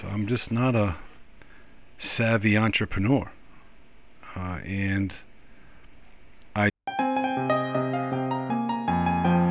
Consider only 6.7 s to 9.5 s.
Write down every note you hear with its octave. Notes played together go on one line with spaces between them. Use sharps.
G5
C4 G#5
G#5
G5
C3
D#5
C3 D#5
F5
C3 G5
A#5
A#3 G#5
A#5
F2 G#5
G#5
F3 G5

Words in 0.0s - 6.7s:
I'm just not a savvy entrepreneur. Uh, and I